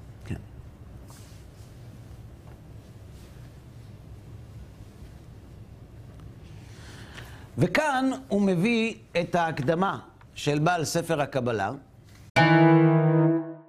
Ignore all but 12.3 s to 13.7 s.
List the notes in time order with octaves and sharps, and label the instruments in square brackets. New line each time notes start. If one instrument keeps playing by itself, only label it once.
[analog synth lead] D#3 [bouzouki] E3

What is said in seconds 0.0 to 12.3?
כן. וכאן הוא מביא את ההקדמה של בעל ספר הקבלה,